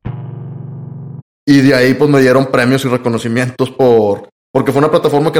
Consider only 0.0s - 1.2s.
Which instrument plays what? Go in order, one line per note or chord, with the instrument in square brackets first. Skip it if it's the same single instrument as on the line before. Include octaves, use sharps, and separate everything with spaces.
[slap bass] G2 A#2 C#3 E3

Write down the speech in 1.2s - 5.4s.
Y de ahí pues me dieron premios y reconocimientos por, porque fue una plataforma que